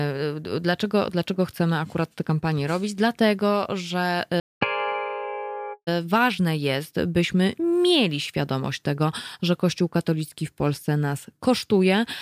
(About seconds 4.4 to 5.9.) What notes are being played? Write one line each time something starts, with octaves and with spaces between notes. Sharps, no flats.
G#4 A#4 C5 D5 G#5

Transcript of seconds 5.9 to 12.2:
ważne jest, byśmy mieli świadomość tego, że Kościół katolicki w Polsce nas kosztuje